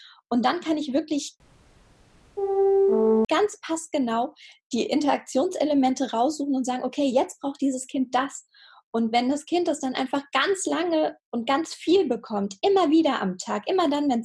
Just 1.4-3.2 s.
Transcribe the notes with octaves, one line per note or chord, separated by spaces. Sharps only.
G4
A3